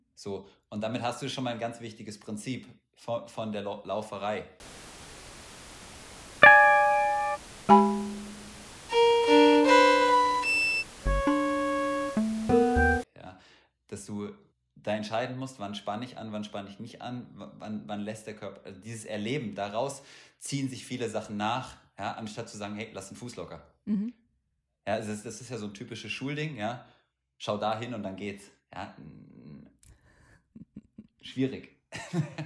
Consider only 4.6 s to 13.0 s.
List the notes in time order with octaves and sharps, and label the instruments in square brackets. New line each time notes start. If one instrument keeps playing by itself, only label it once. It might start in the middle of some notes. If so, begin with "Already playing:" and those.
[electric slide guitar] D5 G#5
[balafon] G#3 G4 G#5 B5
[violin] A#4
D4 A#4
B4 C5
B5
E7
[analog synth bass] G1 [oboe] C#5
[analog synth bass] D4 [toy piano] C6
[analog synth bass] A3
[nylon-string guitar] B3 [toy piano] A4 A#4
[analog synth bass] D#2 [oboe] G5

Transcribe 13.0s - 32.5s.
ja, dass du da entscheiden musst, wann spanne ich an, wann spanne ich nicht an, wann, wann lässt der Körper, also dieses Erleben, daraus ziehen sich viele Sachen nach, ja, anstatt zu sagen, hey, lass den Fuß locker. Mhm. Ja, das, das ist ja so ein typisches Schulding, ja, schau da hin und dann geht's, ja, schwierig.